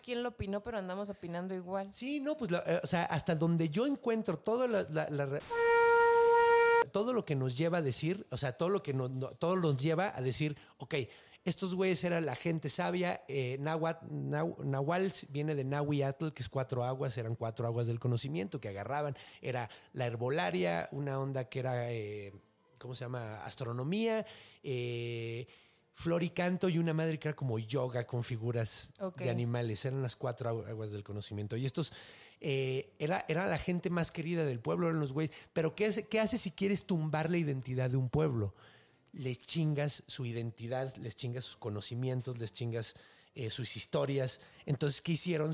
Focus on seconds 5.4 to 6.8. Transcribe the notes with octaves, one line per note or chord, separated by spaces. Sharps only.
A#4
A#4